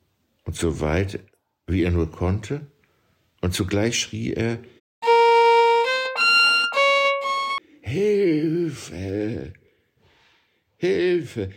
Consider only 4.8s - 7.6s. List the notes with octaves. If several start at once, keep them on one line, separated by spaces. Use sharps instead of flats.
A#4
C5
F6
C#5
C#6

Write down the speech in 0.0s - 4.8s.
und so weit, wie er nur konnte, und zugleich schrie er